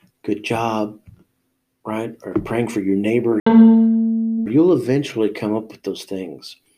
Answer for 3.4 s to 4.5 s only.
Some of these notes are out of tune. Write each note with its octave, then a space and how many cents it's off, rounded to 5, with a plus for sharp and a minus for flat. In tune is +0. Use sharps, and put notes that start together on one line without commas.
A3 +40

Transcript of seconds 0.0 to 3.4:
good job, right? Or praying for your neighbor.